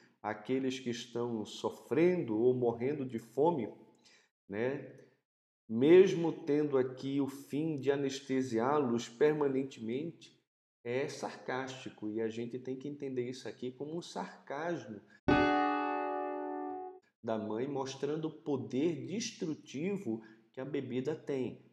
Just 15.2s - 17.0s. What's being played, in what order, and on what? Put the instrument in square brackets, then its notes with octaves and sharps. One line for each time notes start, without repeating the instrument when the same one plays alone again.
[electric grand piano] D4 [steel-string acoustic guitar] F#4 G#4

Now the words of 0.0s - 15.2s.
àqueles que estão sofrendo ou morrendo de fome, né? mesmo tendo aqui o fim de anestesiá-los permanentemente, é sarcástico e a gente tem que entender isso aqui como um sarcasmo